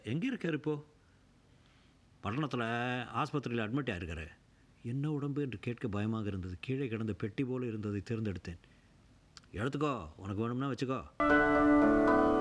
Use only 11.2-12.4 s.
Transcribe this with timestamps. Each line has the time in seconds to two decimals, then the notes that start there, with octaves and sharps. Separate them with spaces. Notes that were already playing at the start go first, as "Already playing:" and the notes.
Already playing: D4 D5 E5
11.29 D3 F#5
11.55 D4
11.82 A2
12.07 B3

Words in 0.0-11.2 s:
எங்கே இருக்கார் இப்போ? பட்டணத்தில் ஆஸ்பத்திரியில் அட்மிட் ஆயிருக்காரு. என்ன உடம்பு என்று கேட்க பயமாக இருந்தது. கீழே கிடந்த பெட்டி போல இருந்ததை தேர்ந்தெடுத்தேன். எடுத்துக்கோ உனக்கு வேணும்னா வச்சுக்கோ